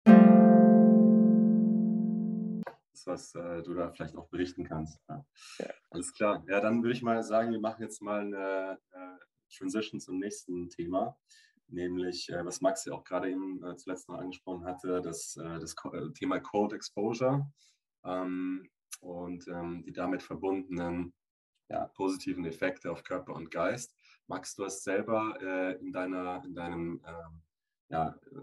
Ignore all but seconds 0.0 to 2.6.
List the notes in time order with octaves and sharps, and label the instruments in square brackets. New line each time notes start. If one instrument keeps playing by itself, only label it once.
[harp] F3 G3 A3